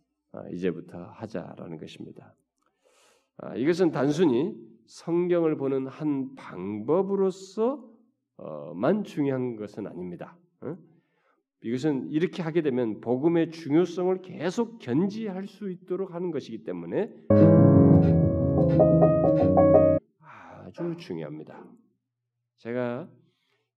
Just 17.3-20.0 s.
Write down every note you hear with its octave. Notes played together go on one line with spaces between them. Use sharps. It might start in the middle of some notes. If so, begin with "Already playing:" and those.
Already playing: G#2 G#3 C#5
E3
C#3
F#2
E2
E2
E2
C#3
E3 C5
E3
D#5
E3
D#5
E3
D#3 C#5
F#2 C#5
D#3 C#5
D#5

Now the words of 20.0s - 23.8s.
아주 중요합니다. 제가